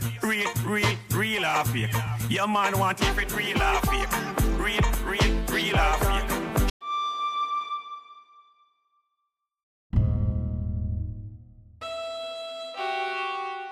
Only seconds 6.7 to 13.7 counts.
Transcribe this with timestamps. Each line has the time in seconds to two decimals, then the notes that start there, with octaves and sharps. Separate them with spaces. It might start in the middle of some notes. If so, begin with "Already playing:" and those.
6.84 D6
9.93 D#1 G#2
11.81 E5
12.76 F#4 G4